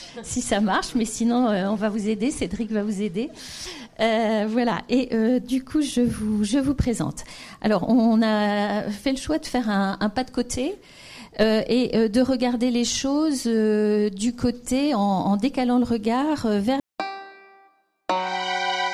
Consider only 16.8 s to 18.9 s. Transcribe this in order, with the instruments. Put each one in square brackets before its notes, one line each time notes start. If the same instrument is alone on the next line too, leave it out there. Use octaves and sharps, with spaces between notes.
[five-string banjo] G4
[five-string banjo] F#3 [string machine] F#5 G5 B5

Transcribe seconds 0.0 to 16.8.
si ça marche, mais sinon on va vous aider. Cédric va vous aider. voilà. Et du coup, je vous présente. Alors, on a fait le choix de faire un pas de côté. Euh, et euh, de regarder les choses euh, du côté en, décalant le regard vers